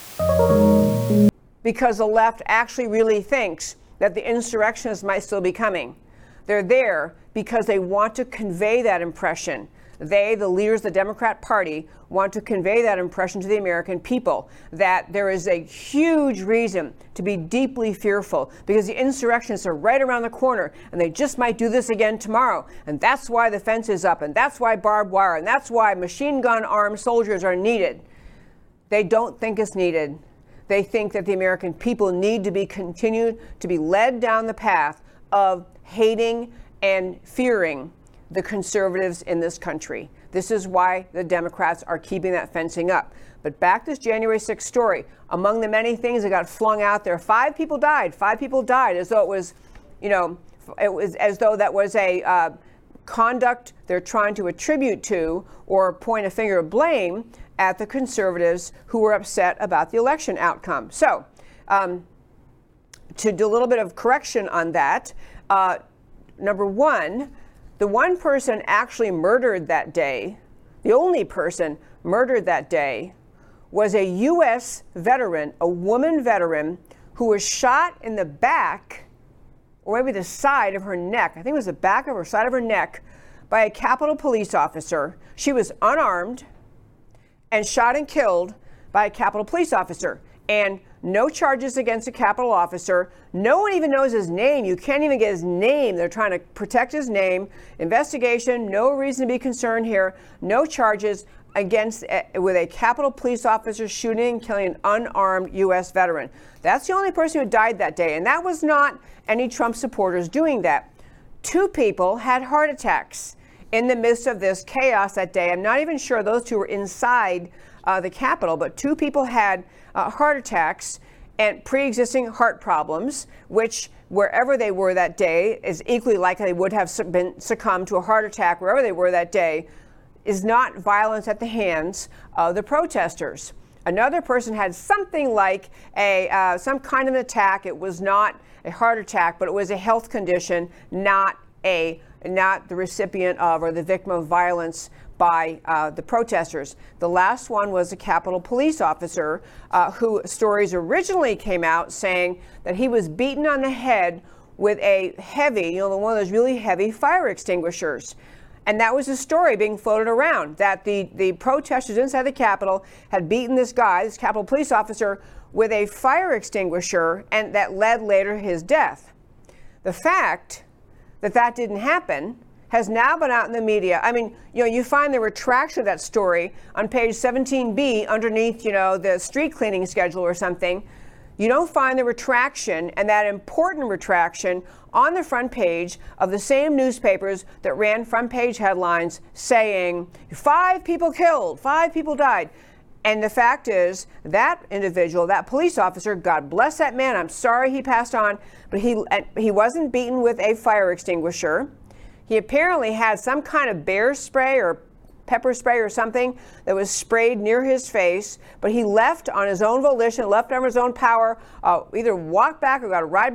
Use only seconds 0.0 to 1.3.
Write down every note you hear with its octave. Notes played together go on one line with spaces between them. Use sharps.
F2 D#5
C#5
A#4
D#3 G#3 C#5
A#2
G#3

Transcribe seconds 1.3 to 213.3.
because the left actually really thinks that the insurrectionists might still be coming. They're there because they want to convey that impression they, the leaders of the Democrat Party, want to convey that impression to the American people that there is a huge reason to be deeply fearful because the insurrectionists are right around the corner and they just might do this again tomorrow. And that's why the fence is up, and that's why barbed wire, and that's why machine gun armed soldiers are needed. They don't think it's needed. They think that the American people need to be continued to be led down the path of hating and fearing the conservatives in this country. This is why the Democrats are keeping that fencing up. But back this January 6th story. Among the many things that got flung out there, five people died. Five people died as though it was, you know, it was as though that was a uh, conduct they're trying to attribute to or point a finger of blame at the conservatives who were upset about the election outcome. So, um, to do a little bit of correction on that, uh, number one, the one person actually murdered that day, the only person murdered that day, was a U.S. veteran, a woman veteran, who was shot in the back, or maybe the side of her neck. I think it was the back of her side of her neck by a Capitol police officer. She was unarmed and shot and killed by a Capitol police officer. And no charges against a Capitol officer. No one even knows his name. You can't even get his name. They're trying to protect his name. Investigation, no reason to be concerned here. No charges against eh, with a Capitol police officer shooting and killing an unarmed U.S. veteran. That's the only person who died that day, and that was not any Trump supporters doing that. Two people had heart attacks in the midst of this chaos that day. I'm not even sure those two were inside uh, the Capitol, but two people had uh, heart attacks and pre-existing heart problems, which wherever they were that day is equally likely they would have been succumbed to a heart attack wherever they were that day is not violence at the hands of the protesters. Another person had something like a uh, some kind of an attack. It was not a heart attack, but it was a health condition, not a not the recipient of or the victim of violence by uh, the protesters. The last one was a Capitol police officer uh, who stories originally came out saying that he was beaten on the head with a heavy, you know, one of those really heavy fire extinguishers. And that was a story being floated around that the, the protesters inside the Capitol had beaten this guy, this Capitol police officer, with a fire extinguisher, and that led later to his death. The fact that that didn't happen has now been out in the media. I mean, you know, you find the retraction of that story on page 17B underneath, you know, the street cleaning schedule or something you don't find the retraction and that important retraction on the front page of the same newspapers that ran front page headlines saying five people killed, five people died. And the fact is, that individual, that police officer, God bless that man, I'm sorry he passed on, but he, uh, he wasn't beaten with a fire extinguisher. He apparently had some kind of bear spray or pepper spray or something that was sprayed near his face, but he left on his own volition, left on his own power, uh, either walked back or got a ride